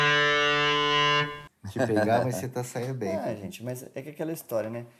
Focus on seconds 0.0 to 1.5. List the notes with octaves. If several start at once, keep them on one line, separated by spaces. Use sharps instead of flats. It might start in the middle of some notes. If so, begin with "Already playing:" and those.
Already playing: D3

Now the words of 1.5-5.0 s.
te pegar, mas você está saindo bem. Ah, gente, mas é que aquela história, né?